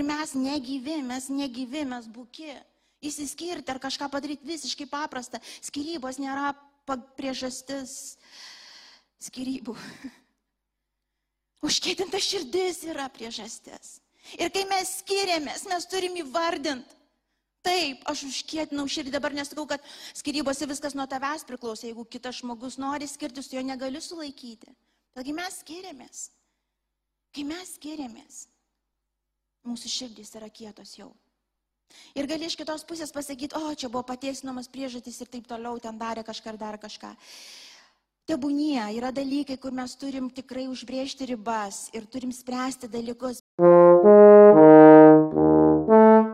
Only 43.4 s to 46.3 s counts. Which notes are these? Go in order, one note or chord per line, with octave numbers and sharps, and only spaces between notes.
F3
G#3
D#3
D#2
A3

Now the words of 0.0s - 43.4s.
mes negyvi, mes negyvi, mes būki. Įsiskirti ar kažką padaryti visiškai paprasta. Skirybos nėra priežastis skirybų. Užkėtinta širdis yra priežastis. Ir kai mes skiriamės, mes turim įvardinti Taip, aš užkėtinau širdį, dabar nesakau, kad skirybose viskas nuo tavęs priklauso, jeigu kitas žmogus nori skirtis, jo negaliu sulaikyti. Taigi mes skiriamės. Kai mes skiriamės, mūsų širdys yra kietos jau. Ir gali iš kitos pusės pasakyti, o čia buvo pateisinamas priežastis ir taip toliau, ten darė kažką ir dar kažką. Tebūnie yra dalykai, kur mes turim tikrai užbriežti ribas ir turim spręsti dalykus,